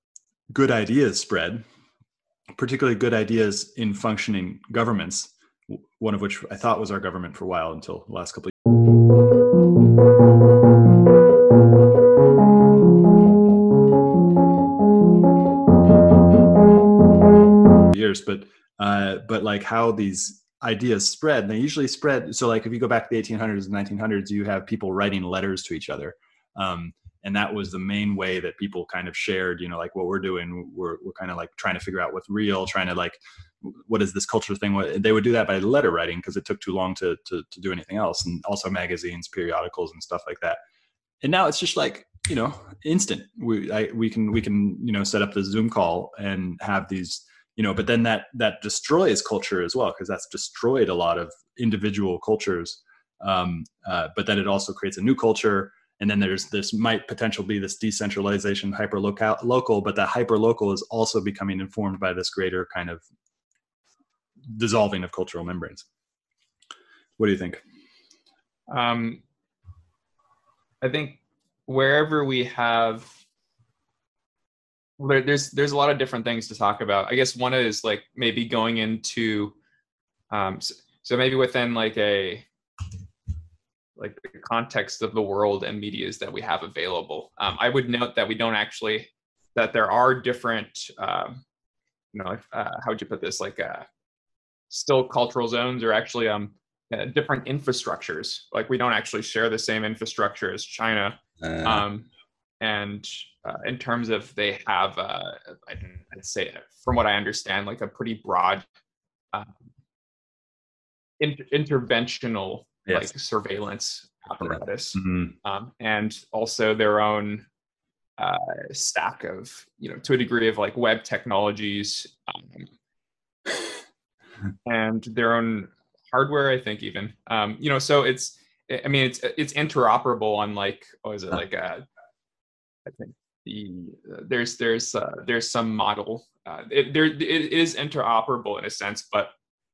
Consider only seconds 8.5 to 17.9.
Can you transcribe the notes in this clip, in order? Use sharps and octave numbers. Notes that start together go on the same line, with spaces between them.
A#2
A#2
B3
B3
F3
A#2
B3
A#2
B3
A#2
F3
B3
B3
A#2
B3
B3
C#3
G#3
C#3
F3
G#3
G#3
G#3
C#3
C#4
F3
C#4
C#4
G#3
F3
C#4
C#4
F2
F2
F2
F2
G#3
G#3
F2
G#3
G#3
F2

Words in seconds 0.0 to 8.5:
good ideas spread, particularly good ideas in functioning governments. One of which I thought was our government for a while until the last couple